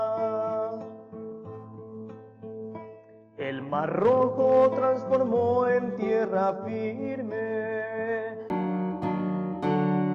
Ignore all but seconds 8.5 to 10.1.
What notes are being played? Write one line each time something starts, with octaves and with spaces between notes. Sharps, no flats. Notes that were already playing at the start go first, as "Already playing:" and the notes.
Already playing: D#2 D#3 F#3 A#3 D4
D#2 D#3 F#3 A#3 D4
D3 F#3 D4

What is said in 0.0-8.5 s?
El mar rojo transformó en tierra firme